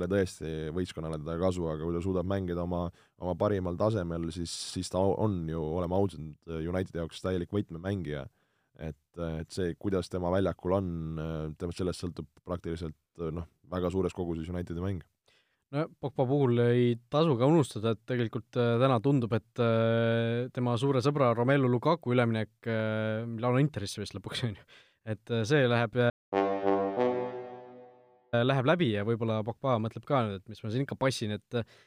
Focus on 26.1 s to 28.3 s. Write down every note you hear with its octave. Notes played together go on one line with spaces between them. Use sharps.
G2
G2
B2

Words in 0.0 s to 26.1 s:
ole tõesti võistkonnale teda kasu, aga kui ta suudab mängida oma, oma parimal tasemel, siis, siis ta on ju, oleme ausad, Unitedi jaoks täielik võtmemängija. et, et see, kuidas tema väljakul on, temast sellest sõltub praktiliselt noh, väga suures koguses Unitedi mäng no Pogba puhul ei tasu ka unustada, et tegelikult äh, täna tundub, et äh, tema suure sõbra Romelu Lukaku üleminek äh, Milano Interisse vist lõpuks, on ju, et see läheb,